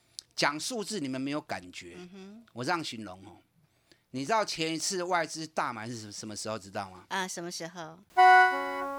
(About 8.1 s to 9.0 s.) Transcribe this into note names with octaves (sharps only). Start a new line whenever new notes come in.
F#4 F#5 B5
C#4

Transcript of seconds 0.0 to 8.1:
讲数字你们没有感觉，我这样形容哦。你知道前一次外资大买是什什么时候？知道吗？啊，什么时候？